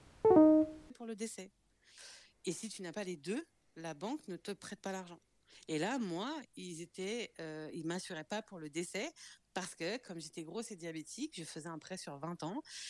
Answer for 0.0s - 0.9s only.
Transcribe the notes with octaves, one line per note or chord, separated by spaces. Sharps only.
A4
F#4
D#4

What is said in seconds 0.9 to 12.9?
pour le décès. Et si tu n'as pas les deux, la banque ne te prête pas l'argent. Et là, moi, ils étaient, ils m'assuraient pas pour le décès parce que comme j'étais grosse et diabétique, je faisais un prêt sur 20 ans